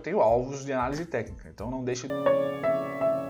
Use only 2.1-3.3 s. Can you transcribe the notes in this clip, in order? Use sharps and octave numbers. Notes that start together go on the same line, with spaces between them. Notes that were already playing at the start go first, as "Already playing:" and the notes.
Already playing: C#3 D5
C#5
E5
E5